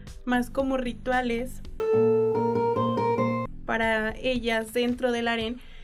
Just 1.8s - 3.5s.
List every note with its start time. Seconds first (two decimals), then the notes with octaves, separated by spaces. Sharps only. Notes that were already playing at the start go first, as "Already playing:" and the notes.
Already playing: A4
1.93 A#2
2.35 A#2 A#4
2.55 A#4
2.76 A#2 C5
2.97 A#4
3.17 A#2 C5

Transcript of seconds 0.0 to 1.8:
más como rituales